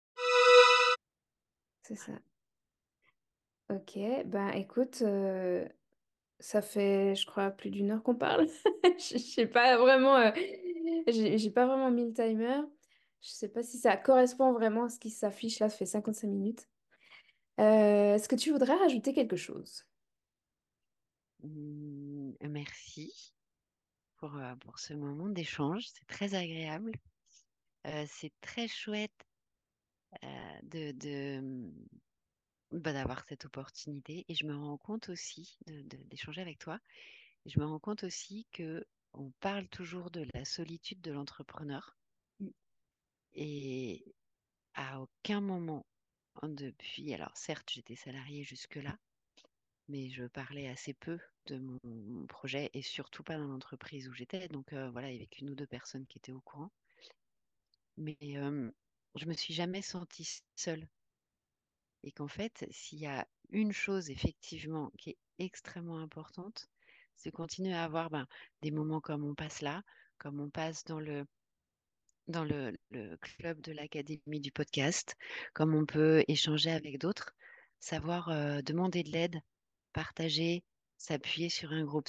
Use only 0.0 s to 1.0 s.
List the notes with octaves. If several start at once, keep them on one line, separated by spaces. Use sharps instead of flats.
B4 D#6 E6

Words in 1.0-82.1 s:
c'est ça. Ok, ben écoute, euh, ça fait, je crois, plus d'une heure qu'on parle. Je sais pas vraiment, j'ai pas vraiment mis le timer. Je sais pas si ça correspond vraiment à ce qui s'affiche là, ça fait 55 minutes. Euh, est-ce que tu voudrais rajouter quelque chose? Hum, merci pour, euh, pour ce moment d'échange. C'est très agréable. Euh, c'est très chouette de, de, bah, d'avoir cette opportunité. Et je me rends compte aussi de, de- d'échanger avec toi. Et je me rends compte aussi que on parle toujours de la solitude de l'entrepreneur. Et à aucun moment depuis, alors certes, j'étais salariée jusque-là, mais je parlais assez peu de mon, projet et surtout pas dans l'entreprise où j'étais. Donc euh, voilà, il y avait qu'une ou deux personnes qui étaient au courant. Mais euh, je me suis jamais sentie seule. Et qu'en fait, s'il y a une chose effectivement qui est extrêmement importante, c'est continuer à avoir ben, des moments comme on passe là, comme on passe dans le dans le, le club de l'Académie du podcast, comme on peut échanger avec d'autres, savoir euh, demander de l'aide, partager, s'appuyer sur un groupe.